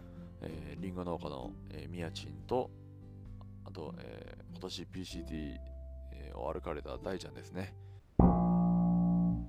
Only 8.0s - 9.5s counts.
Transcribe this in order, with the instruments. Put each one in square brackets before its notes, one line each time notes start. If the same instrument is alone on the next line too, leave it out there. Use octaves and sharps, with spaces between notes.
[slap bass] A#1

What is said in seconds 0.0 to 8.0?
えー、リンゴ農家の、えー、ミヤチンと、あと、えー、今年 PCT、えー、を歩かれた大ちゃんですね。